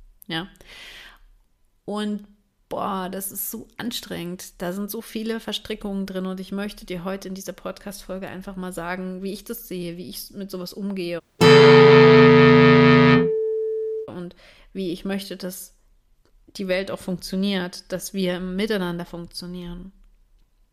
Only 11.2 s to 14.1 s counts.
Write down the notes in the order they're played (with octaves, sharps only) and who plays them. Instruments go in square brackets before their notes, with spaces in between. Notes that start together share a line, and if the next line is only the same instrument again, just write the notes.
[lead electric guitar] E2 [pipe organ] C#3 [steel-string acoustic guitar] A4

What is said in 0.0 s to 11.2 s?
Ja. Und boah, das ist so anstrengend. Da sind so viele Verstrickungen drin und ich möchte dir heute in dieser Podcast-Folge einfach mal sagen, wie ich das sehe, wie ich mit sowas umgehe